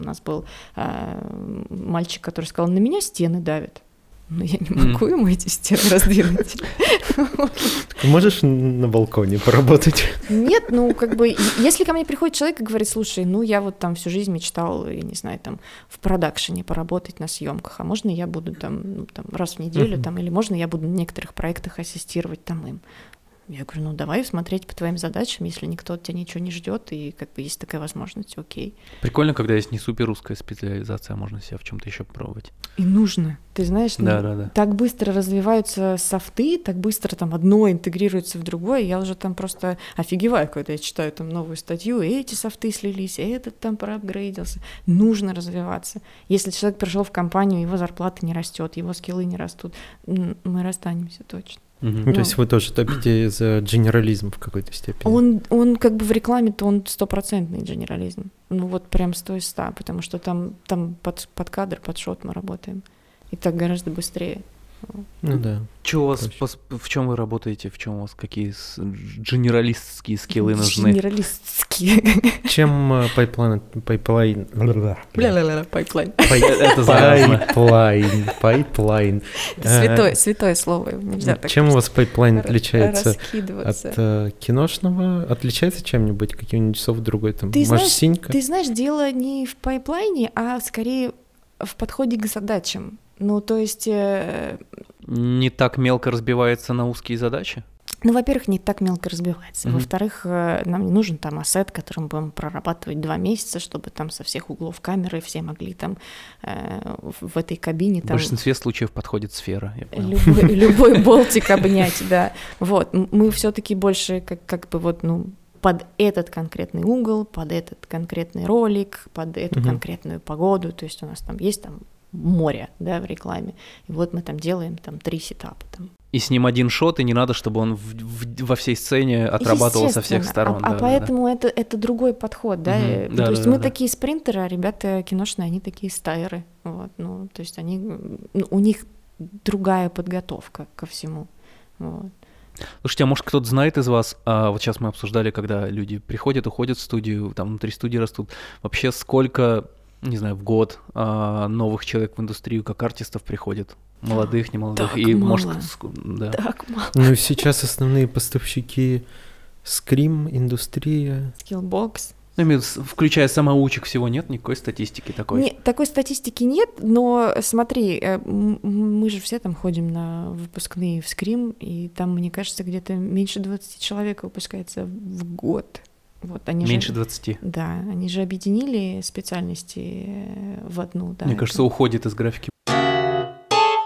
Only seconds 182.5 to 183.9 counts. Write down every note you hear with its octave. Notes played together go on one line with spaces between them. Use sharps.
D#2 C#3 F#4 E5
G#4 A4 C#5 G#5 A5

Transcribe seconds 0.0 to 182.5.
нас был э, мальчик, который сказал, на меня стены давят. Но я не могу ему эти стены раздвинуть. Можешь на балконе поработать? Нет, ну как бы, если ко мне приходит человек и говорит, слушай, ну я вот там всю жизнь мечтал, я не знаю, там в продакшене поработать на съемках, а можно я буду там, ну, там раз в неделю, там, или можно я буду на некоторых проектах ассистировать там им. Я говорю, ну давай смотреть по твоим задачам, если никто от тебя ничего не ждет, и как бы есть такая возможность, окей. Прикольно, когда есть не супер русская специализация, можно себя в чем-то еще попробовать. И нужно, ты знаешь, ну, Да, да, да. так быстро развиваются софты, так быстро там одно интегрируется в другое, я уже там просто офигеваю, когда я читаю там новую статью, эти софты слились, этот там проапгрейдился. Нужно развиваться. Если человек пришел в компанию, его зарплата не растет, его скиллы не растут, мы расстанемся точно. Мгм. Ну, то Ну. есть вы тоже топите за генерализм в какой-то степени. Он, он как бы в рекламе-то он стопроцентный генерализм. Ну вот прям сто из ста, потому что там, там под, под кадр, под шот мы работаем. И так гораздо быстрее. Ну да. Чё у вас, пос- в чем вы работаете, в чем у вас какие с- генералистские скиллы нужны? Генералистские. Чем э, пайплайн... Пайплайн... Бля-ля-ля, пайплайн. Пай- Это заразно. Пайплайн. Пайплайн. Это Э, святое, святое слово, нельзя так Чем у вас пайплайн отличается от э, киношного? Отличается чем-нибудь? Каким-нибудь софт другой? Там, Ты может, знаешь, синька? Ты знаешь, дело не в пайплайне, а скорее в подходе к задачам. Ну, то есть, э, Не так мелко разбивается на узкие задачи? ну, во-первых, не так мелко разбивается. Мгм. Во-вторых, э, нам не нужен там ассет, который мы будем прорабатывать два месяца, чтобы там со всех углов камеры все могли там э, в в этой кабине В там большинстве случаев подходит сфера. любой, любой болтик обнять, да. Вот, мы все-таки больше как, как бы вот, ну, под этот конкретный угол, под этот конкретный ролик, под эту Мгм. конкретную погоду. То есть у нас там есть там море, да, в рекламе. И вот мы там делаем там три сетапа. Там. И с ним один шот, и не надо, чтобы он в- в- во всей сцене отрабатывал со всех сторон. А, да, а да, да. поэтому Это, это другой подход, да. Э, Да, то есть да, мы да, да. такие спринтеры, а ребята киношные, они такие стайеры. Вот, ну, то есть они, ну, у них другая подготовка ко всему. Вот. Слушайте, а может кто-то знает из вас, а, вот сейчас мы обсуждали, когда люди приходят, уходят в студию, там внутри студии растут, вообще сколько, не знаю, в год а, новых человек в индустрию как артистов приходит? Молодых, немолодых, Так и может, мало. ск- да. Так мало. Ну, сейчас основные поставщики Скрим, индустрия. Skillbox. Ну, включая самоучек, всего нет никакой статистики такой. Не, такой статистики нет, но смотри, э, мы же все там ходим на выпускные в Скрим, и там, мне кажется, где-то меньше 20 человек выпускается в год. Вот, они же- Меньше 20. Да, они же объединили специальности э, в одну, да. Мне это- кажется, уходит из графики